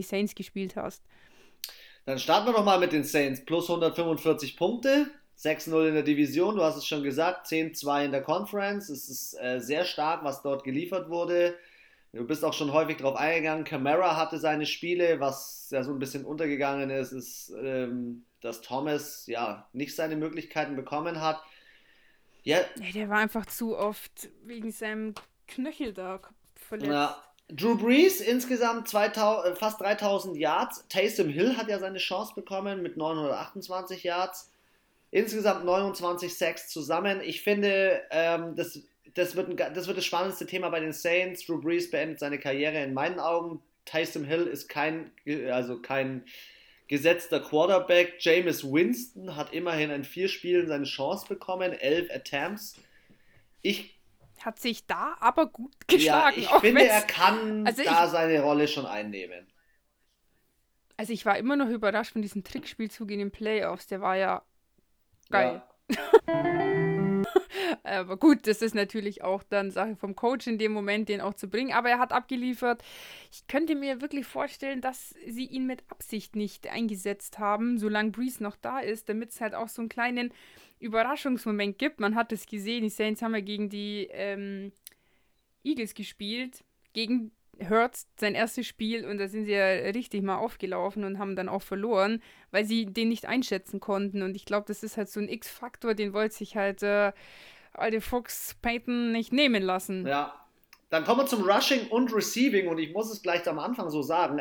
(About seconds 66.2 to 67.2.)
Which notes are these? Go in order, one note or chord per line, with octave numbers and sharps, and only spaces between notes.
E4
D3
F4
D3
G4
E3
G3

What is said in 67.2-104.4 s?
Aber gut, das ist natürlich auch dann Sache vom Coach in dem Moment, den auch zu bringen. Aber er hat abgeliefert. Ich könnte mir wirklich vorstellen, dass sie ihn mit Absicht nicht eingesetzt haben, solange Breeze noch da ist, damit es halt auch so einen kleinen Überraschungsmoment gibt. Man hat es gesehen, die Saints haben ja gegen die ähm, Eagles gespielt, gegen Hurts sein erstes Spiel und da sind sie ja richtig mal aufgelaufen und haben dann auch verloren, weil sie den nicht einschätzen konnten. Und ich glaube, das ist halt so ein X-Faktor, den wollte sich halt äh, alte Fox Payton nicht nehmen lassen. Ja. Dann kommen wir zum Rushing und Receiving und ich muss es gleich am Anfang so sagen.